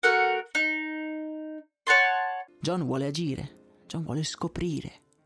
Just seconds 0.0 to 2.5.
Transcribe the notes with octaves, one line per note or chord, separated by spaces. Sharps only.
A3 F#4 A#4 F#5
D#4
C#5 F#5 A5 C6